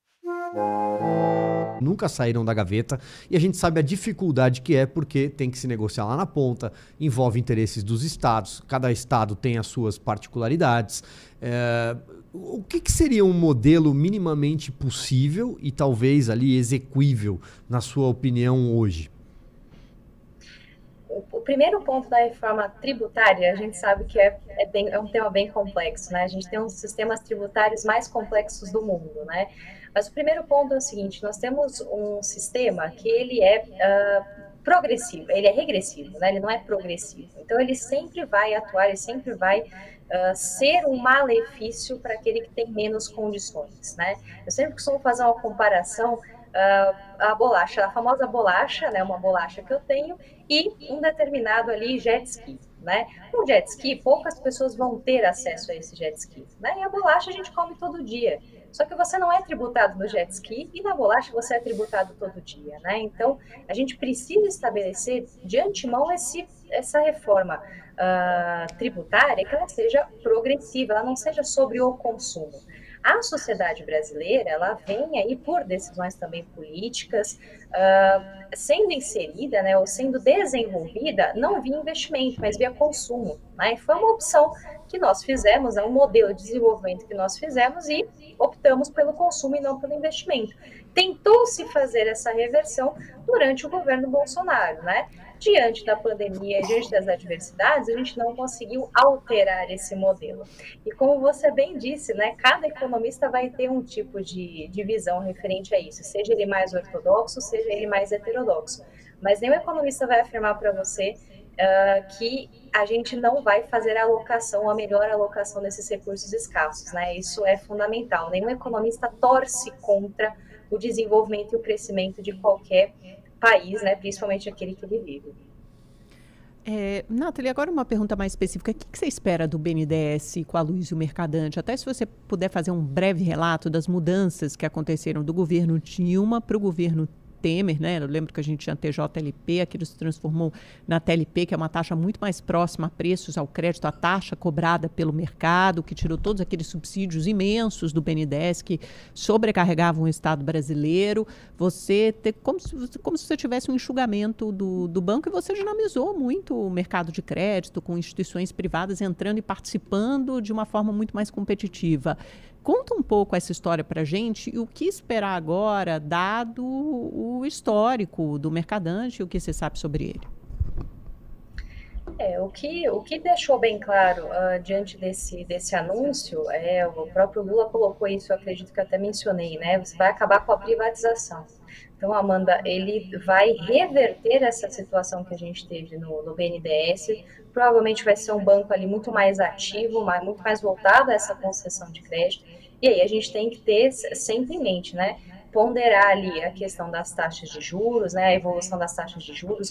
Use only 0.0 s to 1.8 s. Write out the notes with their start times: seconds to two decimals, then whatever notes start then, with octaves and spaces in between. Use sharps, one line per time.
0.24 F4
0.55 G#2 C5 G#5
0.99 A2 E3 G4